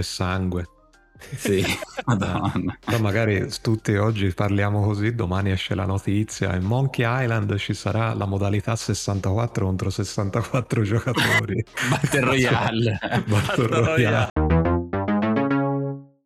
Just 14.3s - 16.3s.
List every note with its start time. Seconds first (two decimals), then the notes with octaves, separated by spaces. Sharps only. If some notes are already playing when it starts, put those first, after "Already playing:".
14.36 D#2 D#3
14.50 E2 E3
14.65 F2 F3
14.93 G2 G3
15.08 G#2 G#3
15.22 A2 A3
15.36 C#3 C#4
15.51 C#3 C#4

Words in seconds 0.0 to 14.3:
sangue. sì madonna Però magari tutti oggi parliamo così, domani esce la notizia. In Monkey Island ci sarà la modalità 64 contro 64 giocatori. Battle Royale Battle Battle Royale.